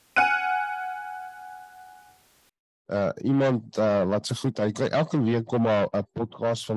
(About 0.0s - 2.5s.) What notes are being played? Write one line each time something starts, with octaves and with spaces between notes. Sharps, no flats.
F#5 G#5 F6 F#6 D#7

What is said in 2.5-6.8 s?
uh iemand uh, wat se so goed hy kry elke week kom 'n podcast van